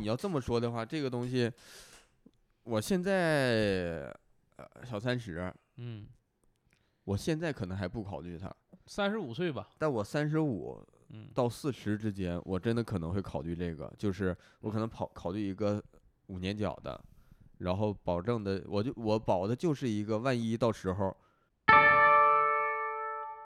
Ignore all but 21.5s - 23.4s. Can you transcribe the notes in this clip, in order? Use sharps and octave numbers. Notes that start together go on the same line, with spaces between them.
A4 D5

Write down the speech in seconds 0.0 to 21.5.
你要这么说的话，这个东西，我现在呃小三十，嗯，我现在可能还不考虑它，三十五岁吧，但我三十五嗯。到四十之间，我真的可能会考虑这个，就是我可能跑考虑一个五年缴的，然后保证的，我就我保的就是一个，万一到时候